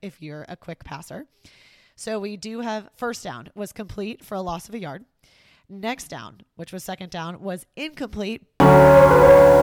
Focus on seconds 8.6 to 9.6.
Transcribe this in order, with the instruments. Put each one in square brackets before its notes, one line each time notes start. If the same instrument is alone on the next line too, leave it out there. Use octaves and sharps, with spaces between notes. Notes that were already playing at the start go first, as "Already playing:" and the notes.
Already playing: [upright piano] D2 D3 F#3 C#4 [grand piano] C#5
[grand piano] C#5
B4
C#5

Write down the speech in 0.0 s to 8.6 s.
if you're a quick passer. So we do have first down was complete for a loss of a yard. Next down, which was second down, was incomplete.